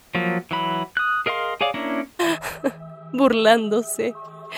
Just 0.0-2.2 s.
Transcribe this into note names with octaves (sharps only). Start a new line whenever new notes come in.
F3 F#3 A#3
E3 F#3 B5
D#6 F#6
G#4 A#4 D#5 F5 C6
G#4 C#5 D5 F5
A#3 C#4 D4 E4 A#4